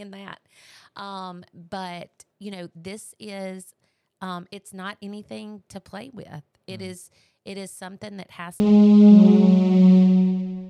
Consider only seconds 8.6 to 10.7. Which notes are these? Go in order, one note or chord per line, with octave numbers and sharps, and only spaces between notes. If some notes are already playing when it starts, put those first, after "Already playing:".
Already playing: G#3
F#3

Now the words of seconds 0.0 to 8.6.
in that. Um, but you know, this is um, it's not anything to play with. It is it is something that has